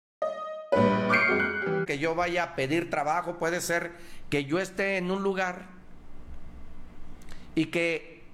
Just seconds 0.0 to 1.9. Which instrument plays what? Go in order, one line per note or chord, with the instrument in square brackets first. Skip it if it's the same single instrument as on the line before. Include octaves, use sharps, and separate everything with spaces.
[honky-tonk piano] D#5
A#1 G2 B4
C#6 D6 F6 G6 C7 C#7
F2 G#3 F#4
F#6
E3 G4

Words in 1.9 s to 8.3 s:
que yo vaya a pedir trabajo, puede ser que yo esté en un lugar y que